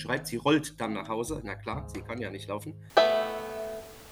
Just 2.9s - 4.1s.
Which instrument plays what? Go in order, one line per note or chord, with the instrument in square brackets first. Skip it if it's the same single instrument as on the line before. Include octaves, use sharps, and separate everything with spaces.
[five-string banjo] A3 B3 B4 E5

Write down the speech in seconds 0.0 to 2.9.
schreibt, sie rollt dann nach Hause. Na klar, sie kann ja nicht laufen.